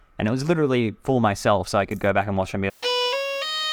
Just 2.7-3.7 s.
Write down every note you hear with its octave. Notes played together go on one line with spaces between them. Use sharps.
B4
C#5
D#5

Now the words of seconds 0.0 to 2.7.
And it was literally for myself so I could go back and watch and be